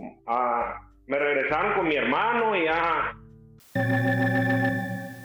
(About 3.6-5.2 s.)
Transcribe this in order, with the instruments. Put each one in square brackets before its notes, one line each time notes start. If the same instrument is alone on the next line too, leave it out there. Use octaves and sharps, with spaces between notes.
[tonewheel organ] A#2 F#3 C4 C#5 G5 A6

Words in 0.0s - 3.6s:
me regresaron con mi hermano y ya